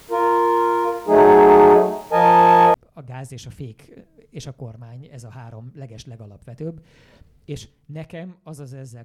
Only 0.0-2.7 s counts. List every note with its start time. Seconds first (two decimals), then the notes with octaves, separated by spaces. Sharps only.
0.11 F4 A#4
1.08 F#3 A3 D#4 G#4
2.12 F3 A#4 D#5 G#5 A5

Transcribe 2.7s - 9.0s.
a gáz és a fék és a kormány, ez a három leges legalapvetőbb, és nekem az az ezzel